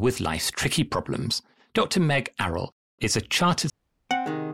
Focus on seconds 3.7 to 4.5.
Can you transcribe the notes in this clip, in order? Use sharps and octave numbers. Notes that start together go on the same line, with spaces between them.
C4 F#5
C3 D#3 G#3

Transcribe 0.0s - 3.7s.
with life's tricky problems. Dr. Meg Arroll is a chartered